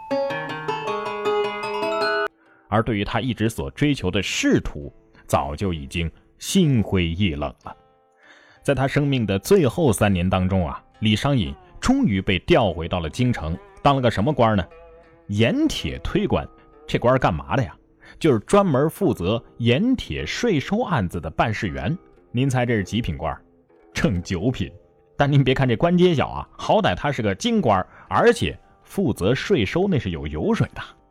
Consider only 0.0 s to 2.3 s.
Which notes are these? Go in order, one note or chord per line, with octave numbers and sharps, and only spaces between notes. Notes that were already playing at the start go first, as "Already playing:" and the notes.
Already playing: A5
C#4
D#3
D#3
A4 B5
G#3 C#6
G#3 B5
G#4 D#6
G#3 B5
G#3 A5
B5
E4 A5
E6
G#4 F#6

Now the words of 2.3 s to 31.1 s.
而对于他一直所追求的仕途，早就已经心灰意冷了。在他生命的最后三年当中啊，李商隐终于被调回到了京城，当了个什么官呢？盐铁推官。这官干嘛的呀？就是专门负责盐铁税收案子的办事员。您猜这是几品官？正九品。但您别看这官阶小啊，好歹他是个京官，而且负责税收那是有油水的，